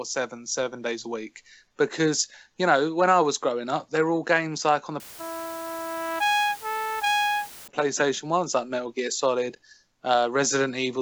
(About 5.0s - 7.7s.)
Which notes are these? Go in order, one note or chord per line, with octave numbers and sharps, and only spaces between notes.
E4
G#5
A4
G#5